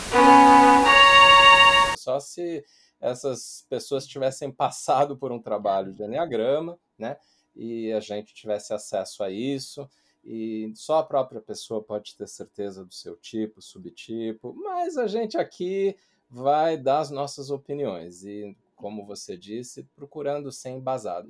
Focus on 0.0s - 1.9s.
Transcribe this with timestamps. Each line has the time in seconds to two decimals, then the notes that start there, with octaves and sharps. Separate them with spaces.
0.12 B3 C#4
0.85 C#5 A#5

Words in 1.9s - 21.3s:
Só se essas pessoas tivessem passado por um trabalho de enneagrama, né? E a gente tivesse acesso a isso, e só a própria pessoa pode ter certeza do seu tipo, subtipo, mas a gente aqui vai dar as nossas opiniões e, como você disse, procurando ser embasado.